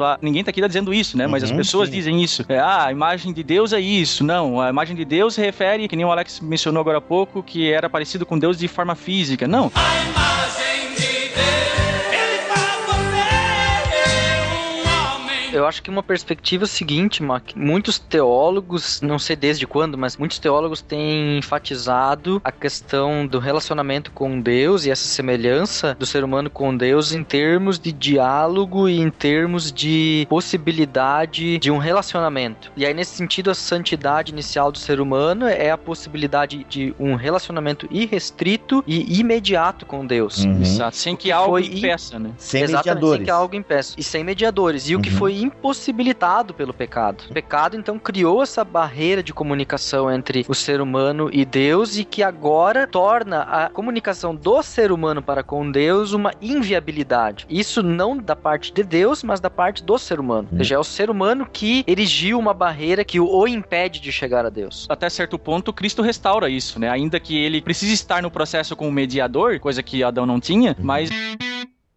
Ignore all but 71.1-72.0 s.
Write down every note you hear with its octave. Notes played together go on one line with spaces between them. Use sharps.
A3
B3